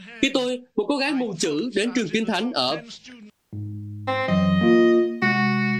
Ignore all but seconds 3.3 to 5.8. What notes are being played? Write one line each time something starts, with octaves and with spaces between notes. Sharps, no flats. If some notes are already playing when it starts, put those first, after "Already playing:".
G#2
C4
F#2 E3 F#3 D#5
A#3 F4
C3 G#3 F#4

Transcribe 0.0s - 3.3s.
khi tôi, một cô gái mù chữ, đến trường kinh thánh ở